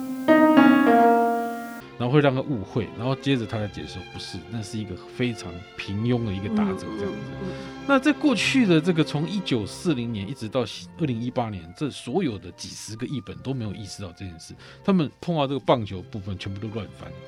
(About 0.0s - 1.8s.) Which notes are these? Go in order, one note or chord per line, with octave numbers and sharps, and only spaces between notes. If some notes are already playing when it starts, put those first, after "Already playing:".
Already playing: C4
D#4
C#4
A#3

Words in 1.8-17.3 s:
然后会让他误会，然后接着他来解释，不是，那是一个非常平庸的一个打者这样子。那在过去的这个从一九四零年一直到二零一八年，这所有的几十个译本都没有意识到这件事，他们碰到这个棒球部分全部都乱翻。